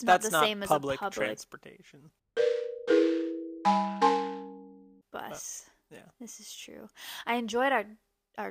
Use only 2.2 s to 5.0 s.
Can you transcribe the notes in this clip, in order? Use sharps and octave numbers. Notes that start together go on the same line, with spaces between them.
A#4 B4 D5
E4 G#4 A#4 B4
G3 G#5 B5
C#4 A#4 G#5 A5 C6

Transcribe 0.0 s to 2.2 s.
not that's the not same as public, a public transportation.